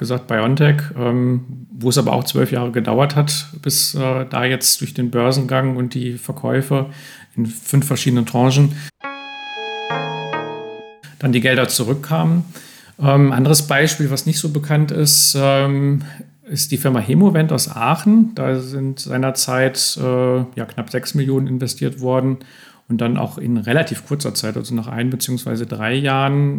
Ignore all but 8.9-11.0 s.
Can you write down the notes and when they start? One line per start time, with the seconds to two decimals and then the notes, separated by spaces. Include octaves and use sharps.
9.04 C#4 G#5
9.57 A3
9.90 D#3 A#3 C4 C#5 A#5
10.33 A#2 D#4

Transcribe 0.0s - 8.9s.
gesagt, BioNTech, ähm, wo es aber auch zwölf Jahre gedauert hat, bis äh, da jetzt durch den Börsengang und die Verkäufe in fünf verschiedenen Tranchen